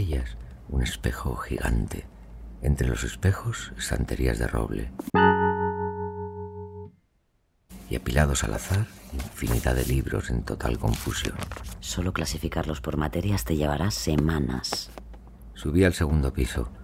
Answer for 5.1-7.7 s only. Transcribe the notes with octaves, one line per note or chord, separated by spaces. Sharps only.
F#2 G#4 A5 A#5 F#6